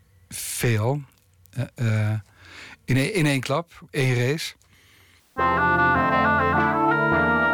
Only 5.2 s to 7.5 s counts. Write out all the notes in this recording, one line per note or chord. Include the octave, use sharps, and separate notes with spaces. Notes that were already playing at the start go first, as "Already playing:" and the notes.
E2 C3 F3 C4
D4
D4
F2 D3 A3 C4
C4
D4
C4
D3 A3 D4 E4
A4
A4
A#4
E2 E3 A#3 D4